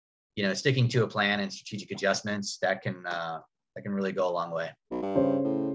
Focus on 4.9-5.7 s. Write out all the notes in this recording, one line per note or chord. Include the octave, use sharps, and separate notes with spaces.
B1
G2
C#3 C5 C#5
A2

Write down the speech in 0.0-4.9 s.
you know, sticking to a plan and strategic adjustments, that can, uh, that can really go a long way.